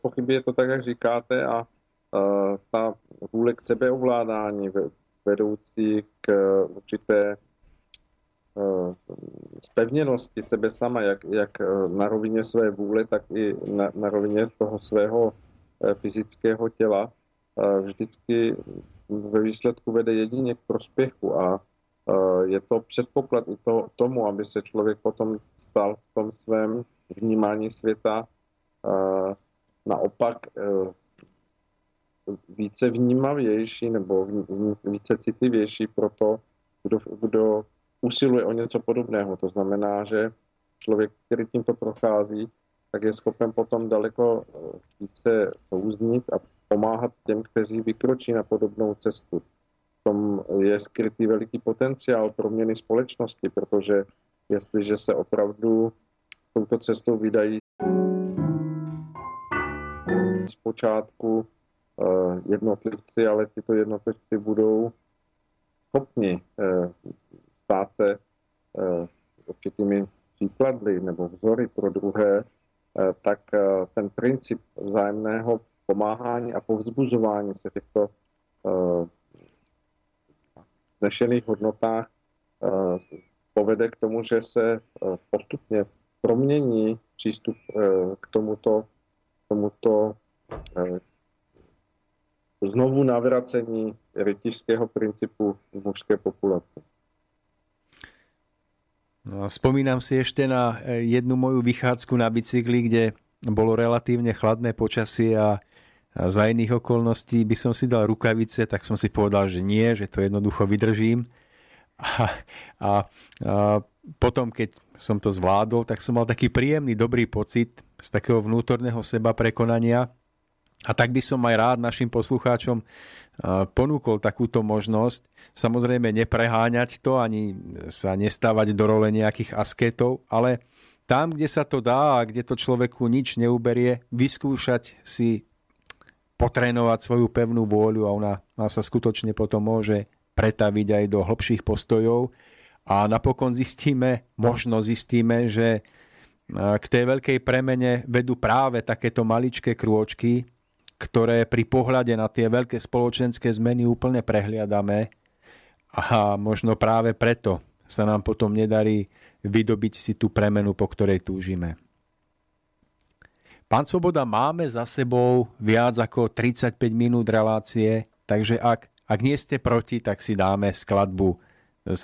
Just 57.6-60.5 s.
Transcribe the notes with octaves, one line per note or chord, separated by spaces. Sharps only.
F#3 G#3 C#4 D4 G#4 F#5
D#3 C4 E4
C6
D2 C#6 D6 F#6 B6 E7
G#2 F3 F#3 A#4 A6